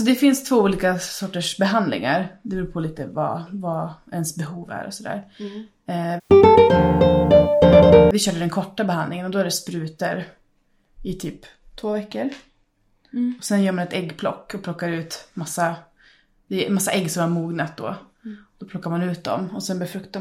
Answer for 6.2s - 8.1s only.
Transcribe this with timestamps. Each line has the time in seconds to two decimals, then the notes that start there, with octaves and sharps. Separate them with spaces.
6.31 G4
6.43 A4
6.57 A#4
6.70 D#2 D3 F3 C5
7.01 C5
7.31 D5
7.62 D#2 D3 F3 C5
7.73 D5
7.82 C5
7.92 A#4